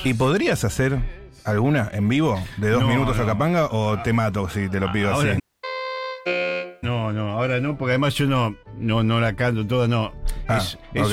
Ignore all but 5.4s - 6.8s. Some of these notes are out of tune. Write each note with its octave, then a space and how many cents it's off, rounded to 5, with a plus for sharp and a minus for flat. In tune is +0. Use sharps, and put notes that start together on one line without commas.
C5 -10
F3 +35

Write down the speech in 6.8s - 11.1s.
no, no, ahora no, porque además yo no, no, no la canto toda, no. Ah, Es- es ok.